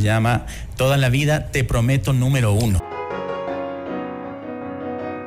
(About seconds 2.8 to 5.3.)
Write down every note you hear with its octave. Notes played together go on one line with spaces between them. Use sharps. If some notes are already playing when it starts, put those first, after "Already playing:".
Already playing: F2 F4 G#4
G#4 B4
C#3 F#3 A#4 C#5
A#4 C#5
F2 C#4 F4
C#3 F#3 B3 D#4
G#1 C#4
B3 D#4
F#2 C#3 C#4
B3 D#4
G#1 D#4 F#4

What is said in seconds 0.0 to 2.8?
llama Toda la vida te prometo número uno.